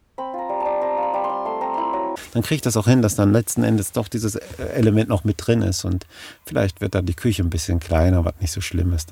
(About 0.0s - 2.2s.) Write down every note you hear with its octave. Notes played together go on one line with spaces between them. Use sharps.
C4 B5
F4 A#5
G3
A5
G3
C4 A#5
F4
B5
G3
C6
G3
A3 C6
C4 A#5
E4 B5 C6
F#3 A#5